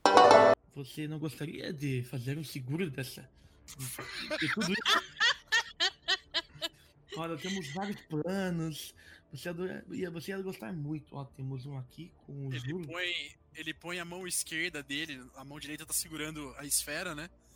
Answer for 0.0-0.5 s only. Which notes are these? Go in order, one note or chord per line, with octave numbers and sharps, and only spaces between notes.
G3
F#4 B4
D5
A4 E5